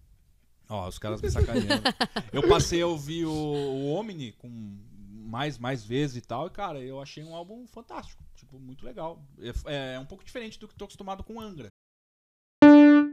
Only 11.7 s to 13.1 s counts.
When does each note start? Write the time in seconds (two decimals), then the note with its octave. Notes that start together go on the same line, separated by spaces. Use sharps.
12.62 D4